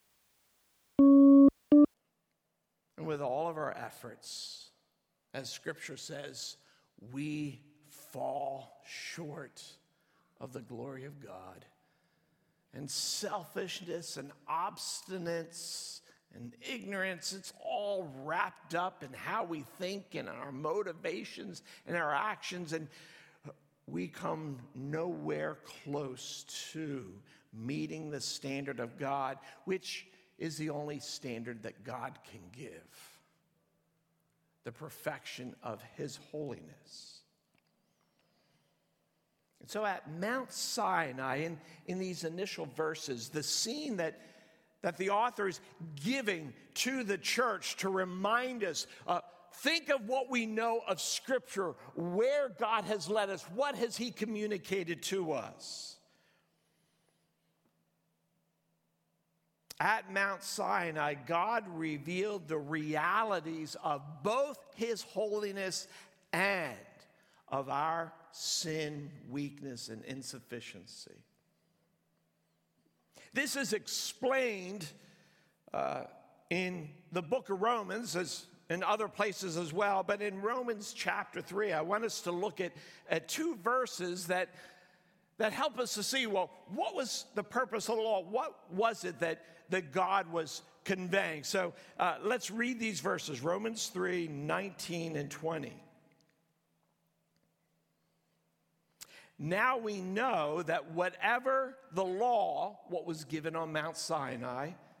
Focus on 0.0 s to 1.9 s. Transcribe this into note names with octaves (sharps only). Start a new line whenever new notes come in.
C#4
D4